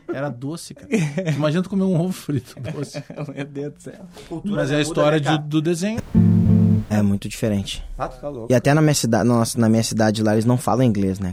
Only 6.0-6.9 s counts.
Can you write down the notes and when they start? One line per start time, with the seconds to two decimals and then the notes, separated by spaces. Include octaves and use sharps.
6.14 G#2 F3 A3
6.45 G#2 F3 A3